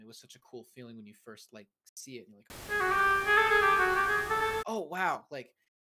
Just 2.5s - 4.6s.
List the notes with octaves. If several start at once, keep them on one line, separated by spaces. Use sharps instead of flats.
G#4
F#4
G4
G#4
A4
G#4
G4
F#4
G4
G#4
A4
A4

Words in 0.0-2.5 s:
it was such a cool feeling when you first like see it, and you're like,